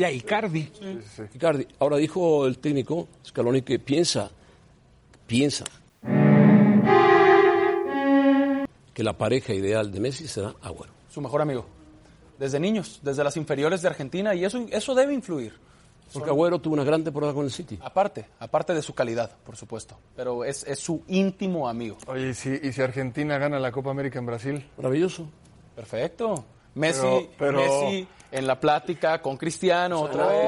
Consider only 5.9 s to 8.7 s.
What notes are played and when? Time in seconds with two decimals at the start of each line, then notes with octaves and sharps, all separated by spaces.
6.07 B2 D3 F3 G#3 A3
6.85 F4 G4 G#4
7.88 C#4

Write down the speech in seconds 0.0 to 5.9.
a Icardi. Icardi, ahora dijo el técnico Scaloni que piensa, piensa